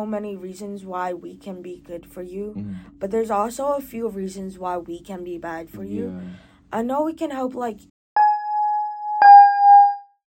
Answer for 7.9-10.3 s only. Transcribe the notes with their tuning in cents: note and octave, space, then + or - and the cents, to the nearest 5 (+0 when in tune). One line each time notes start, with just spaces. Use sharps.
G#5 +20
G#5 -45